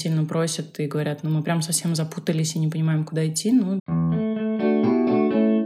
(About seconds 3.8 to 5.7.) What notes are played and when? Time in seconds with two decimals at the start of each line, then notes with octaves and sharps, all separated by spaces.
3.88 E2
4.12 A3
4.36 A3
4.59 A3 D4 F#4
4.83 B2 E4 G4
5.07 A3 D4 F#4
5.31 A3 C#4 E4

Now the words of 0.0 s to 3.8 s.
сильно просят и говорят, ну мы прям совсем запутались и не понимаем, куда идти, ну